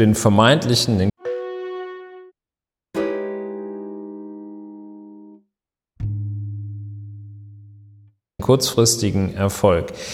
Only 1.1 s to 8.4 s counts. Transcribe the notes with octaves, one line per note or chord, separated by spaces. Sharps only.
F#4 B4
G#3 D#4 E4 G4 B4 C#5
G#2 D4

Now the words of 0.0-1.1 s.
den vermeintlichen, den